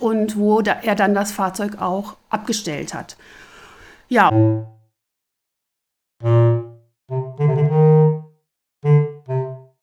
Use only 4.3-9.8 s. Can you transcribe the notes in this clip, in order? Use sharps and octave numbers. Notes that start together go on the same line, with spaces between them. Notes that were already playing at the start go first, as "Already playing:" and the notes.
Already playing: A2
A#2
C3
D3
C3
D3
D#3
D3
C3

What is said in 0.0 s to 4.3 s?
und wo da er dann das Fahrzeug auch abgestellt hat. Ja,